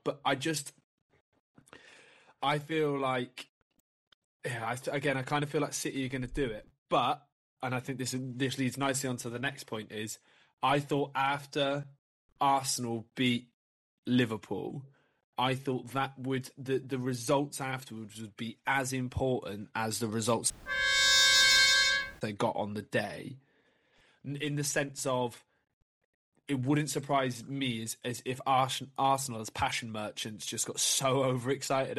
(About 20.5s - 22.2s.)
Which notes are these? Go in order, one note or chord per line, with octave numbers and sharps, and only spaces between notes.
C5 C#5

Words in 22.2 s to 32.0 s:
they got on the day, in the sense of it wouldn't surprise me as, as if Arsenal as passion merchants just got so overexcited